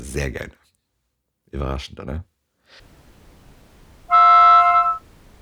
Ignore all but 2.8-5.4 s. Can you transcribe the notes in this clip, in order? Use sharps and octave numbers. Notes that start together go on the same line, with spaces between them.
F5 C6 E6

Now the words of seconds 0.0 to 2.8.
sehr gerne. Überraschend, oder?